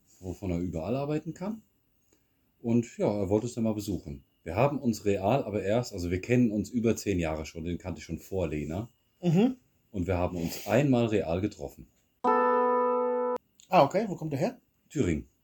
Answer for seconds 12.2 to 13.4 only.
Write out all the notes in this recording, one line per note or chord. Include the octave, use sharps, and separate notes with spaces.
B3 A4